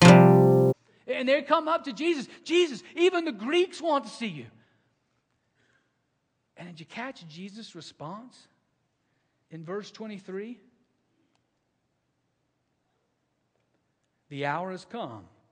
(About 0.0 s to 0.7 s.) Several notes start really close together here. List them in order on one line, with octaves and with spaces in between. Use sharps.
F3 C3 G3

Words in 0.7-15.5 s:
And they come up to Jesus. Jesus, even the Greeks want to see you. And did you catch Jesus' response in verse 23? The hour has come